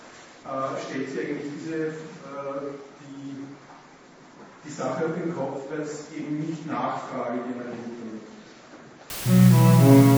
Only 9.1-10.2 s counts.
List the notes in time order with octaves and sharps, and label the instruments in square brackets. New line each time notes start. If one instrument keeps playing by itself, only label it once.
[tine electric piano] B2 [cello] F#3
[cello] E3
[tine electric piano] A3
[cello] C#3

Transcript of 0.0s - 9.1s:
äh, stellt sie eigentlich diese, äh, die, die Sache auf den Kopf, weil es eben nicht Nachfrage generiert.